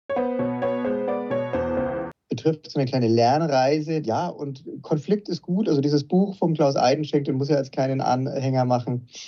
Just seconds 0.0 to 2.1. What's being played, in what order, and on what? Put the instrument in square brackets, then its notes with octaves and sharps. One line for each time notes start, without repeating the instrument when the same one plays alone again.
[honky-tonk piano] C#5
B3 C5
B2 C#5
B3 C#5
G#3 C5
B3 D5
B2 C#5
E2 C5
C#2 C5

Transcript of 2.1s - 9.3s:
betrifft, so eine kleine Lernreise. Ja, und Konflikt ist gut. Also dieses Buch vom Klaus Eidenschenk, den muss er als keinen Anhänger machen.